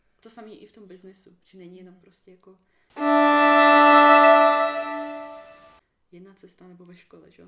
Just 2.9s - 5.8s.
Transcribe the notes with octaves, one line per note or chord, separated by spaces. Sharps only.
D4 E5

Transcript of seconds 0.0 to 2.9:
To samé i v tom biznesu, že není jenom prostě jako